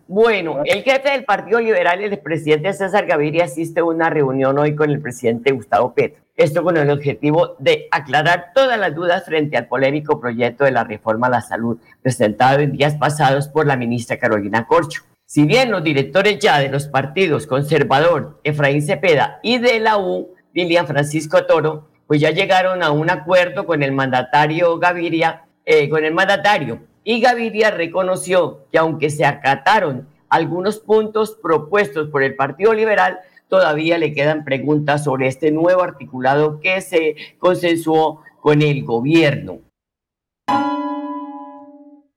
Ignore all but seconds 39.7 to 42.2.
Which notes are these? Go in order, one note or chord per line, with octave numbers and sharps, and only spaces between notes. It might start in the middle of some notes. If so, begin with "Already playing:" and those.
C#4 D4 G#5 B5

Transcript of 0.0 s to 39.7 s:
Bueno, el jefe del Partido Liberal, el presidente César Gaviria, asiste a una reunión hoy con el presidente Gustavo Petro. Esto con el objetivo de aclarar todas las dudas frente al polémico proyecto de la reforma a la salud presentado en días pasados por la ministra Carolina Corcho. Si bien los directores ya de los partidos conservador, Efraín Cepeda, y de la U, Lilian Francisco Toro, pues ya llegaron a un acuerdo con el mandatario Gaviria, eh, con el mandatario y Gaviria reconoció que aunque se acataron algunos puntos propuestos por el Partido Liberal, todavía le quedan preguntas sobre este nuevo articulado que se consensuó con el gobierno.